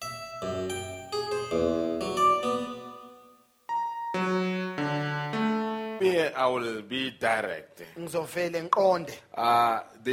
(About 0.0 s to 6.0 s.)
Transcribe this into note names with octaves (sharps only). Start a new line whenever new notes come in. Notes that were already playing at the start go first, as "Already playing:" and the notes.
E5
F#2
G5
G#4
C5
E2
F#3
D5
B3
A#5
F#3
D3
A3